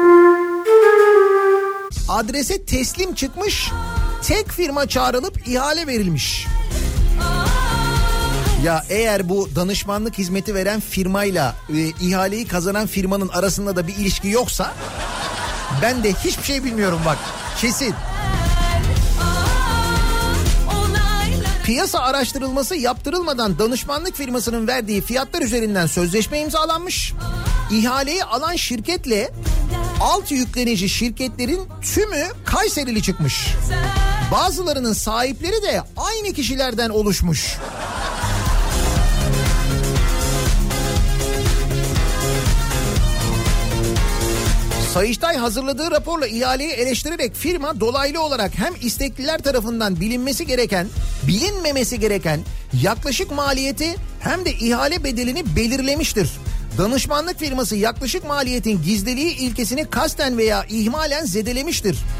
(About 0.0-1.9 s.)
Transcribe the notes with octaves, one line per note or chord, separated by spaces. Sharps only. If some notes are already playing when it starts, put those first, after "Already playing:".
Already playing: F4
A4
G#4
G#4
G4